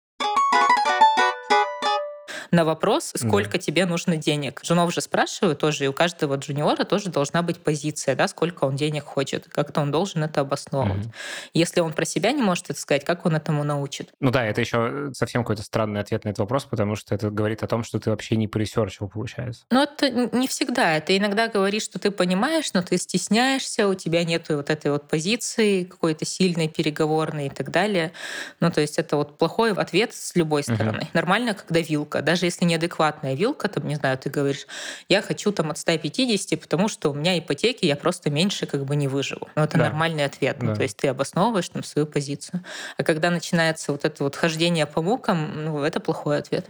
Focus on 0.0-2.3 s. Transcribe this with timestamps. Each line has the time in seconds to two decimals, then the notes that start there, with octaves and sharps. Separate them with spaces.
0.20 G#4 C#5 D6
0.36 C#6
0.52 F4 G#4 B4 B5
0.61 C#6
0.69 B5
0.77 G#5
0.85 F#4 B4 D5 A5
1.01 A5
1.17 F#4 B4 D5
1.50 G#4 B4 D5 B5
1.82 G#4 D5